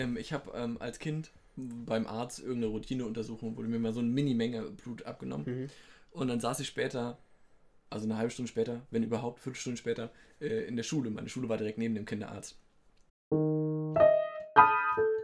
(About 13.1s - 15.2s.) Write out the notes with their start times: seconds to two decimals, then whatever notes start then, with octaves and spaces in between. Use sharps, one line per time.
13.32 D#3
13.96 D#5 E5
14.56 A5 B5 D#6 F6 G6
14.97 A4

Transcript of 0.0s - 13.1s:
Ähm, ich habe ähm, als Kind beim Arzt irgendeine Routineuntersuchung, wurde mir mal so eine Mini-Menge Blut abgenommen. Mhm. Und dann saß ich später, also eine halbe Stunde später, wenn überhaupt, fünf Stunden später, äh, in der Schule. Meine Schule war direkt neben dem Kinderarzt.